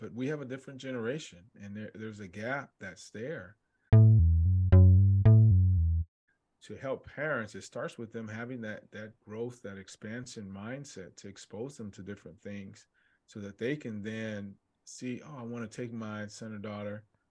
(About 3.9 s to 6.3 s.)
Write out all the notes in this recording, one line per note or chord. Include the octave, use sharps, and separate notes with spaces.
A2
E2
F#2
F#2
G2
A2
F#2
E2